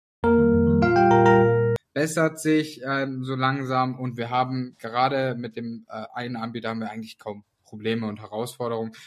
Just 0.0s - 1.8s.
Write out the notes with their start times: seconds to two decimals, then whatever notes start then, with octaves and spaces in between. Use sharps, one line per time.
0.23 F2 A#3 A#4
0.38 D#3 G3
0.53 F2
0.67 D#3 G3
0.82 A#2 F4 F5
0.96 G3 G4 G5
1.11 A#2 A#4 A#5
1.26 G3 A#4 A#5
1.41 A#2
1.55 G3